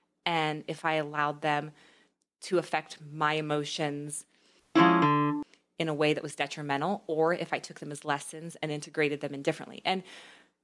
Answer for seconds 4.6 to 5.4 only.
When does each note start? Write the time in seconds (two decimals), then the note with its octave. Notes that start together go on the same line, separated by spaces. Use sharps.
4.75 F3 G#3 C#4 E4
5.02 D3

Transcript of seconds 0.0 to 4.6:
And if I allowed them to affect my emotions